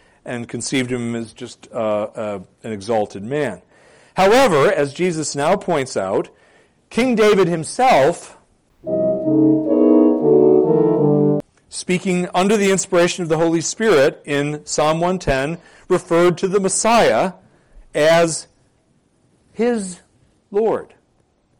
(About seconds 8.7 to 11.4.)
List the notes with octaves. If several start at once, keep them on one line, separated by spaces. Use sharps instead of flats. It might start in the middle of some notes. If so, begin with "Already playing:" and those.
F#2 C3 F3 G3 E4 D#5
C#3 A3 D#4
B3 D#4 E4 G#4 A#4 C#5
D3 A#3 D#4 F#4 G#4 A4
D#3 F3 A3 E4 A4 A#4
D3 G3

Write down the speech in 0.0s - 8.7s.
and conceived him as just uh, uh, an exalted man. However, as Jesus now points out, King David himself,